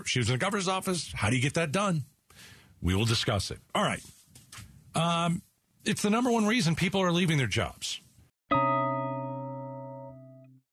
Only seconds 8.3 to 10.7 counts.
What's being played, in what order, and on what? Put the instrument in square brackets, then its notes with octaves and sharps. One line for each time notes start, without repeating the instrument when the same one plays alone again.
[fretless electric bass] C3 C#4 D4 [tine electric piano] C#5 A#5 [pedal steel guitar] E5 D#6